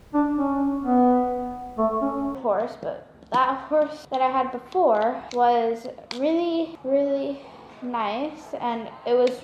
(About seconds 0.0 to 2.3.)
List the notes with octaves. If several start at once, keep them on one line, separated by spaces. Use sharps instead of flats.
D4
C#4
B3
A3
C#4